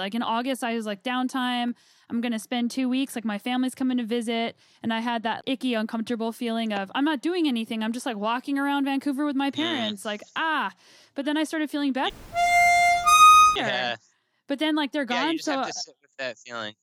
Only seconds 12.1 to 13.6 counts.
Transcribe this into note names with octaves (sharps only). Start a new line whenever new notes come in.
F5
D#6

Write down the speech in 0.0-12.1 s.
Like in August, I was like, downtime. I'm going to spend two weeks. Like my family's coming to visit. And I had that icky, uncomfortable feeling of, I'm not doing anything. I'm just like walking around Vancouver with my parents. Like, ah. But then I started feeling better.